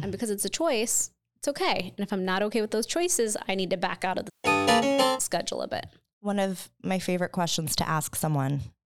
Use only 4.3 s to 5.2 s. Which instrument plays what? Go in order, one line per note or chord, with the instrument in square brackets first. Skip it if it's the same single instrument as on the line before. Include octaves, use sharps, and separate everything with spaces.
[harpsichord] G2 A4 D#6
A#3 G#4 A4 B4 D5
C#4
C4 A4 C5 D6